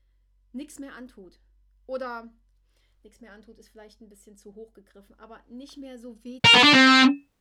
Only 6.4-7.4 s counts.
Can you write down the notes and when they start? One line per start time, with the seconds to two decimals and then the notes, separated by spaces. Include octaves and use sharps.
6.45 A#4
6.54 B3
6.64 D4
6.74 C4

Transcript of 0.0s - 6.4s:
nichts mehr antut? Oder nichts mehr antut, ist vielleicht ein bisschen zu hoch gegriffen, aber nicht mehr so weh